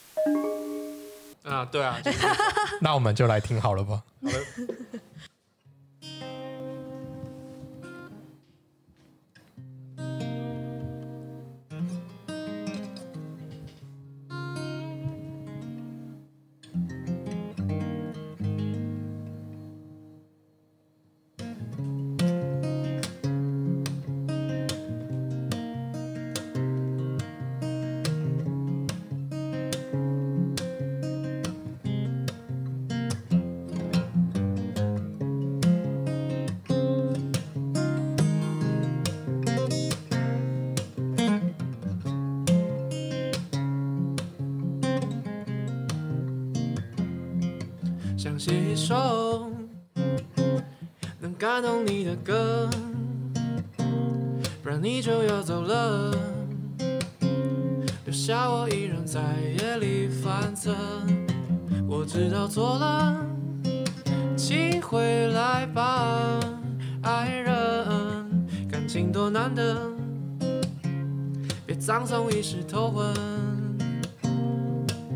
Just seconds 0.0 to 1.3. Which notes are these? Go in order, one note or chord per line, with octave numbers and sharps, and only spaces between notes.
D#5
D4
G4
G#4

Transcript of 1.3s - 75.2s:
啊，对啊，就是那我们就来听好了吧。好的。我错了，请回来吧，爱人，感情多难得，别葬送一时头昏。